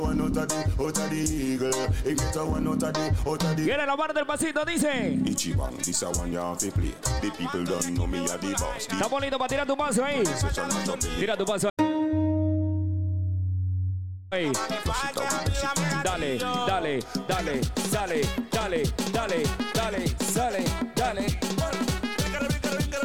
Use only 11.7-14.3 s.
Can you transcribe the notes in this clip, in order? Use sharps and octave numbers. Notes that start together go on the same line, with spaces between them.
D#4
F#2